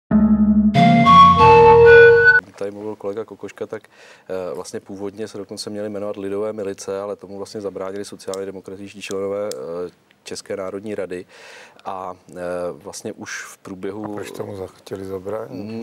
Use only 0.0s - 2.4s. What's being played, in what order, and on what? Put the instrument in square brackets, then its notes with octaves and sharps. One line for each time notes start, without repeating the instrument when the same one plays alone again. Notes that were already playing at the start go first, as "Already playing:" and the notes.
[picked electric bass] C#2 G#3 A3
[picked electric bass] C#3 F3 A#3 [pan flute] F5
[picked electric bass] F2 F3 [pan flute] C#6
[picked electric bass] E2 B2 [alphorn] A#4 [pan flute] A5
[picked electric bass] G1 [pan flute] F#6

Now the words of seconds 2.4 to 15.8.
tady mluvil kolega Kokoška, tak uh, vlastně původně se dokonce měly jmenovat lidové milice, ale tomu vlastně zabránili sociálně demokratičtí členové uh, České národní rady a e, vlastně už v průběhu... A proč tomu chtěli zabránit?